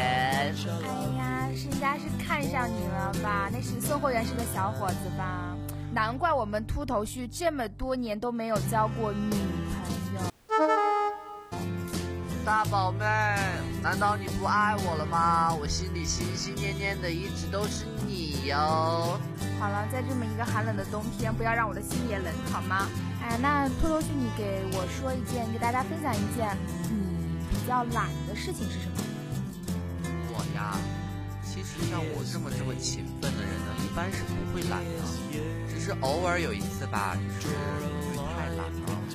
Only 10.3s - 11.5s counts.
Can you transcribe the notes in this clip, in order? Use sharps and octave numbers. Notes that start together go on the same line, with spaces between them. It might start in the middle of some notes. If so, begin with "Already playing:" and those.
A4
D#4
A4
G#4